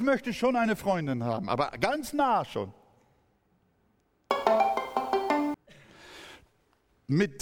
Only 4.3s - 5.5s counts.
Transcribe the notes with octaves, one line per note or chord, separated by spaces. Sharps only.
C#5
A3
G5
C5
C4
G4
D4